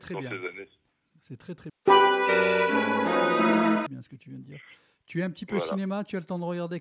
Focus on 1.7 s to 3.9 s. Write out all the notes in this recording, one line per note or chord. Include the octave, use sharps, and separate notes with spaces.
G4 B4 B5
F#2 A#4 D5 A5
G#2 A3 C#4
F3 F#3 A#3 D#4 B4
A3 E4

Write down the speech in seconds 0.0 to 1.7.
très dans bien. C'est très très